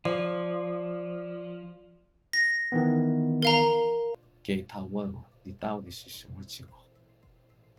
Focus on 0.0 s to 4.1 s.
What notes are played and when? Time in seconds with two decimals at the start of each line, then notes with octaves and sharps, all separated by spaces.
0.05 F3 D5
2.33 A#6
2.72 D#3 E3 B3
3.42 A#4 F5 A#5